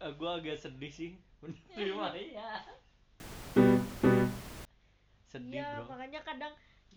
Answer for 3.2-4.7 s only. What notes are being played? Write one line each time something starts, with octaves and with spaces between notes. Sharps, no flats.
B2 G3 B3
B2 G3 B3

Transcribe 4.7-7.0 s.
sedih Iya, bro. makanya kadang